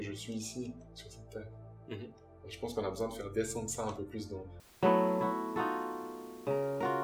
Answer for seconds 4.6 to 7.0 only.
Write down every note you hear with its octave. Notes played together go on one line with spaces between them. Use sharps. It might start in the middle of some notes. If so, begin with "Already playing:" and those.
F#3 A3 B3 E4
E4 F#4
D#4 F4 F#4 A4
C#3 A#4
F4 F#4 A#4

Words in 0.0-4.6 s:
je suis ici, sur cette terre. Mhm. Et je pense qu'on a besoin de faire descendre ça un peu plus dans,